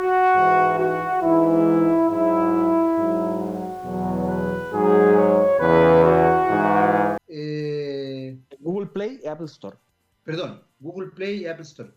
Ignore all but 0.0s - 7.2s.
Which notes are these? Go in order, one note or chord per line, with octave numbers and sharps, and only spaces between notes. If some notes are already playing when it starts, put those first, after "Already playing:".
Already playing: F#4
G#2 E3
F#4
G#2 E3 E4
G#2 F#3 E4
G#2 F#3
F#4
E2 B2 F#3
B4
G#2 F#3 G#4
C#5
E2 C#3 E3 B4
F#4
G#2 E3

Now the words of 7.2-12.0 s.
Eh, Google Play y Apple Store. Perdón, Google Play y Apple Store.